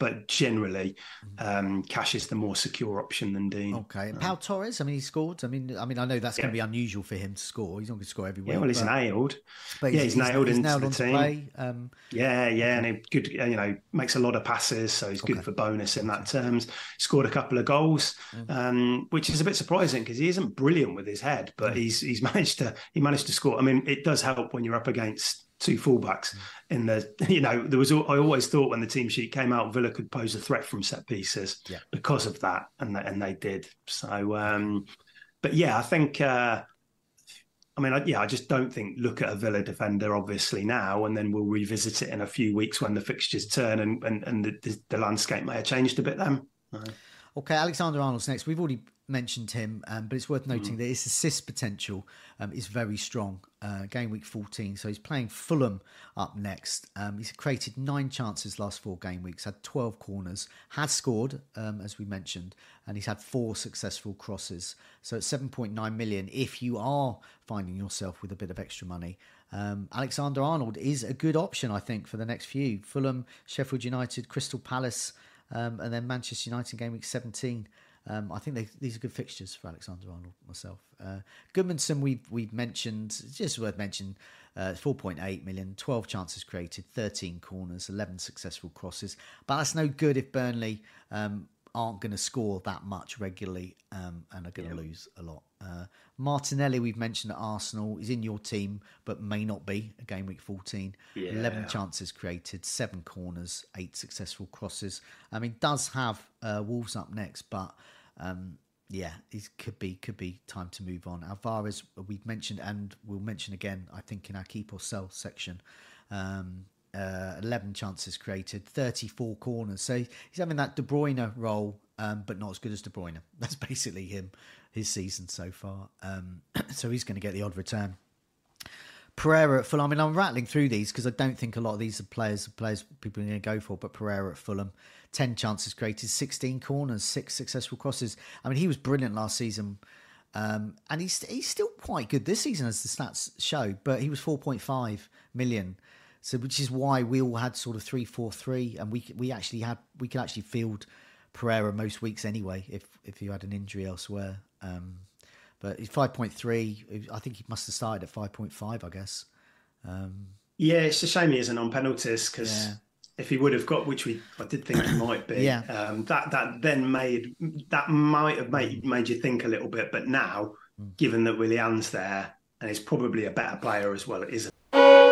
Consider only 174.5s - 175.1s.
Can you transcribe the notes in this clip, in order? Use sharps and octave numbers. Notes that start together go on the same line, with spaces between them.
C#4 B4